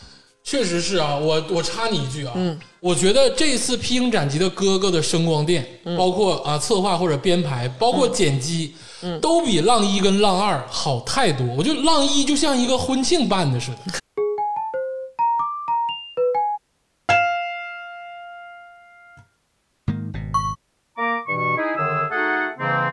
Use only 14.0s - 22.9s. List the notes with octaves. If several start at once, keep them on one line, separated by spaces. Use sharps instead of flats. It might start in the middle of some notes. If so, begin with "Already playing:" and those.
G#4
G#5
A5
C5
A#5
D6
A#5
F7
B4
G#5
F5 E7
G#2 D#3 A#3
G#1 B2
C#6
A#3 A#5 D6
G2 B2 E3 C#6
D#4 E4 G#4
F#2 D3 D#3 G#4 E6
A3 D#4 F#4 G#4 A4 F#5
G#2 C#3 E3 A#3 C4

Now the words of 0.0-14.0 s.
确实是啊，我我插你一句啊，嗯，我觉得这次披荆斩棘的哥哥的声光电，包括啊策划或者编排，包括剪辑，嗯，都比浪一跟浪二好太多。我觉得浪一就像一个婚庆办的似